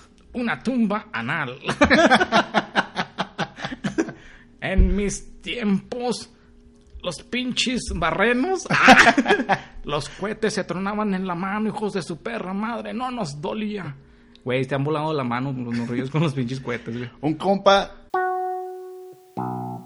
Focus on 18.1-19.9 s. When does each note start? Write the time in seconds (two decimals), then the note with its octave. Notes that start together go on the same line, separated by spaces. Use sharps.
18.14 F#4
19.37 B1